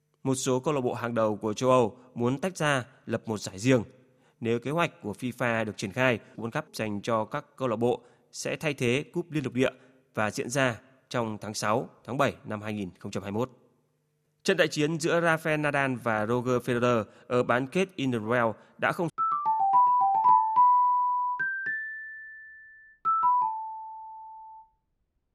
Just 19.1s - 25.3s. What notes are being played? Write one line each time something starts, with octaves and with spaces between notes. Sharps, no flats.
E6
D6
A5
G5
B5
B5
G5
A5
B5
A5
B5
G6
A6
E6
B5
A5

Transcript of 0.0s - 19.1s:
một số câu lạc bộ hàng đầu của châu Âu muốn tách ra lập một giải riêng. Nếu kế hoạch của FIFA được triển khai, World Cup dành cho các câu lạc bộ sẽ thay thế cúp liên lục địa và diễn ra trong tháng 6, tháng 7 năm 2021. Trận đại chiến giữa Rafael Nadal và Roger Federer ở bán kết Indian đã không